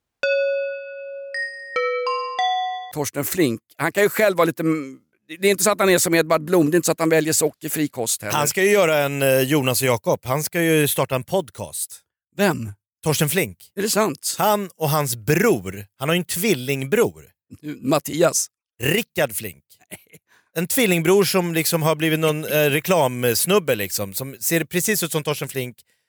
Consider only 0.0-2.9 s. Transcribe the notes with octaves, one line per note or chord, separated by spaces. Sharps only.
C#5
A#6
B4
C6
F#5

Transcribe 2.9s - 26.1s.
Torsten Flink. Han kan ju själv vara lite... Det är inte så att han är som Edvard Blom, det är inte så att han väljer sockerfri kost heller. Han ska ju göra en eh, Jonas och Jakob, han ska ju starta en podcast. Vem? Torsten Flink. Är det sant? Han och hans bror, han har ju en tvillingbror, Mattias? Rickard Flink. En tvillingbror som liksom har blivit någon eh, reklamsnubbe liksom, som ser precis ut som Torsten Flink